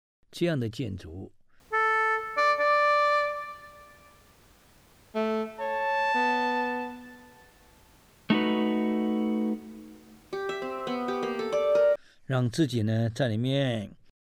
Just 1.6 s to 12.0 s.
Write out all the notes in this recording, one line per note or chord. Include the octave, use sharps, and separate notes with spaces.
A4
D5
D5
A3
C#5 A5
B3
A3 D#4 F#4 B4
G4
E5
C4
B3
G4
A#3
A4
D5
A#4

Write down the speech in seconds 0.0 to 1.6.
这样的建筑，